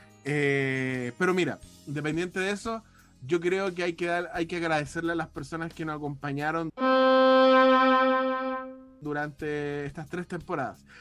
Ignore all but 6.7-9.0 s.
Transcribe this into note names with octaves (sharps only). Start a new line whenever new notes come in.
C4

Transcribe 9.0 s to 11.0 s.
durante estas tres temporadas.